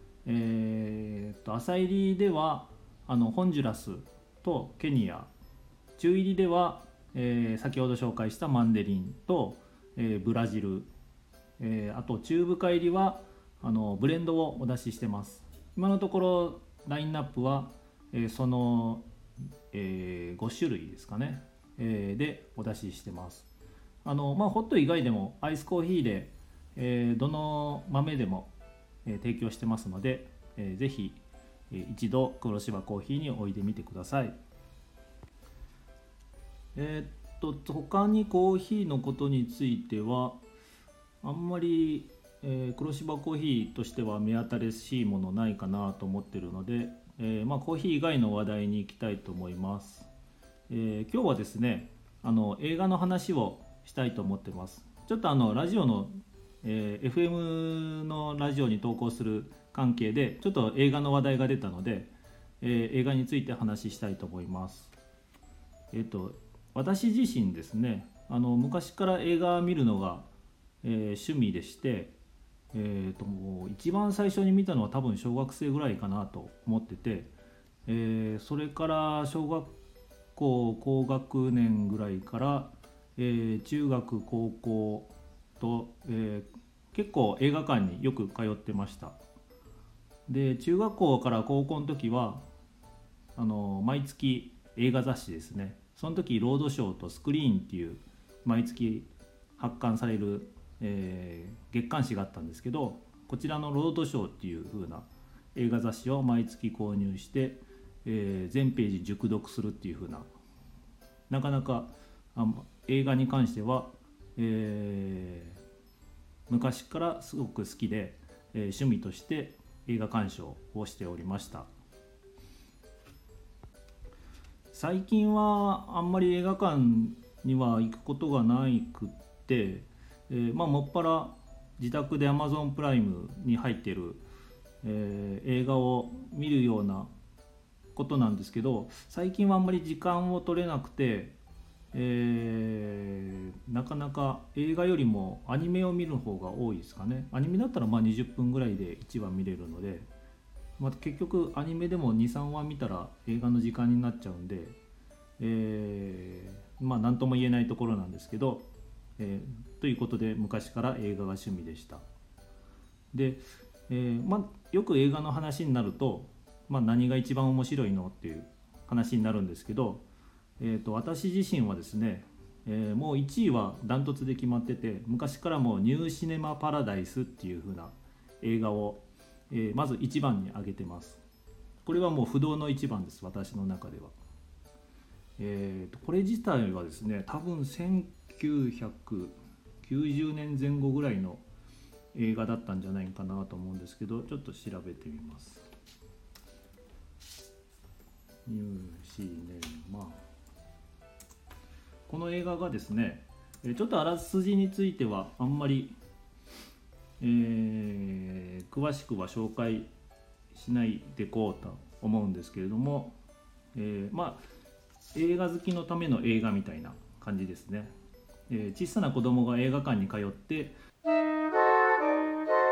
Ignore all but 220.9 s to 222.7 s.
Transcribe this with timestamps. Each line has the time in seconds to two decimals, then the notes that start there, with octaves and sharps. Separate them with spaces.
221.04 D#4 E5
221.51 F#4 A4 C5 D#5
221.99 D#4 D5
222.46 F#4 A4 C5 D#5